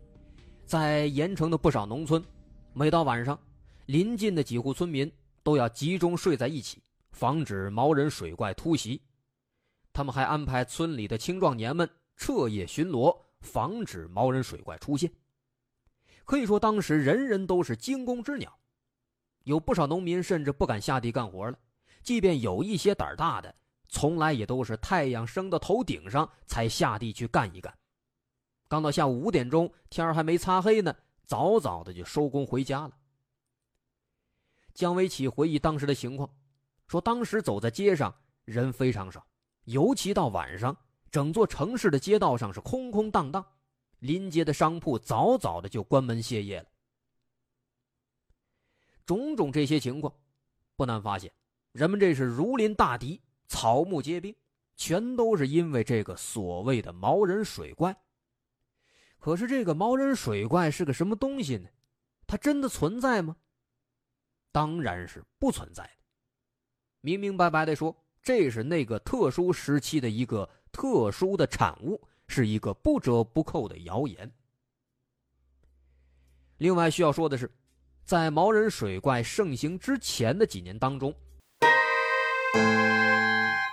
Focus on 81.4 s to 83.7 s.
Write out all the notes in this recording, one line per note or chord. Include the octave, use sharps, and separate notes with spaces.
A#4 C5 D#5 B5
A2 G5 G#5 C6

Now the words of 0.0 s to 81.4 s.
在盐城的不少农村，每到晚上，邻近的几户村民都要集中睡在一起，防止毛人水怪突袭。他们还安排村里的青壮年们彻夜巡逻，防止毛人水怪出现。可以说，当时人人都是惊弓之鸟，有不少农民甚至不敢下地干活了。即便有一些胆大的，从来也都是太阳升到头顶上才下地去干一干。刚到下午五点钟，天还没擦黑呢，早早的就收工回家了。姜维启回忆当时的情况，说当时走在街上人非常少，尤其到晚上，整座城市的街道上是空空荡荡。临街的商铺早早的就关门歇业了。种种这些情况，不难发现，人们这是如临大敌，草木皆兵，全都是因为这个所谓的毛人水怪。可是这个毛人水怪是个什么东西呢？它真的存在吗？当然是不存在的。明明白白的说，这是那个特殊时期的一个特殊的产物。是一个不折不扣的谣言。另外需要说的是，在毛人水怪盛行之前的几年当中，